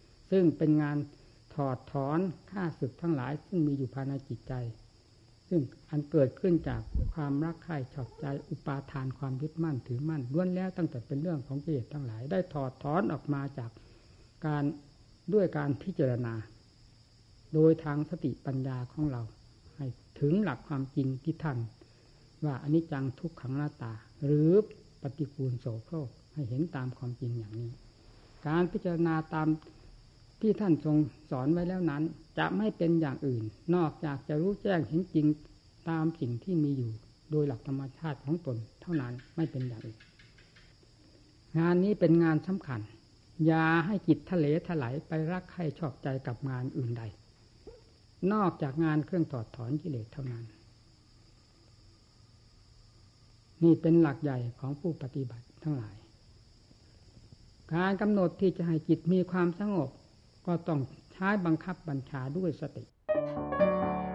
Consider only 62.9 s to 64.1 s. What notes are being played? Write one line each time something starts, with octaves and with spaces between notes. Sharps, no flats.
D#5
D3 D5
D2
C#5
F#3 D5
D2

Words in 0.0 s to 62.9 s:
ซึ่งเป็นงานถอดถอนค่าศึกทั้งหลาย ซึ่งมีอยู่ภายในจิตใจซึ่งอันเกิดขึ้นจากความรักใคร่ชอบใจอุปาทานความยึดมั่นถือมั่นล้วนแล้วตั้งแต่เป็นเรื่องของกิเลสทั้งหลาย ได้ถอดถอนออกมาจากการด้วยการพิจารณาโดยทางสติปัญญาของเราให้ถึงหลักความจริงที่ท่านว่าอนิจจังทุกขังหน้าตาหรือปฏิกูลโสโครกให้เห็นตามความจริงอย่างนี้การพิจารณาตามที่ท่านทรงสอนไว้แล้วนั้นจะไม่เป็นอย่างอื่นนอกจากจะรู้แจ้งเห็นจริงตามสิ่งที่มีอยู่โดยหลักธรรมชาติของตนเท่านั้นไม่เป็นอย่างอื่นงานนี้เป็นงานสำคัญอย่าให้จิตทะเลถลายไปรักใครชอบใจกับงานอื่นใดนอกจากงานเครื่องถอดถอนกิเลสเท่านั้นนี่เป็นหลักใหญ่ของผู้ปฏิบัติทั้งหลายการกำหนดที่จะให้จิตมีความสงบก็ต้องใช้บังคับบัญชาด้วยสติ